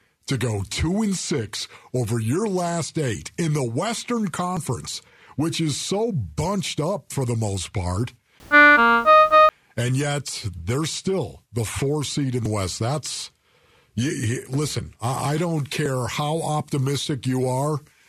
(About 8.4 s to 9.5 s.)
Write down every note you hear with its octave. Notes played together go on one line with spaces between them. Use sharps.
D4
A#3
D#5
D#5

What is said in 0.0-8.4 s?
to go two and six over your last eight in the Western Conference, which is so bunched up for the most part,